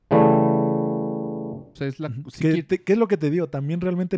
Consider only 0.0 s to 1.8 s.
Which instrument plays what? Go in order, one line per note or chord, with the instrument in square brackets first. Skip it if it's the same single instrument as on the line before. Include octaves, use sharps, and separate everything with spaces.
[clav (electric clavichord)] C#3 E3 G3 A3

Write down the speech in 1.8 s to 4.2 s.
sea, es la. si ¿Qué, quiere- te- qué es lo que te digo? También realmente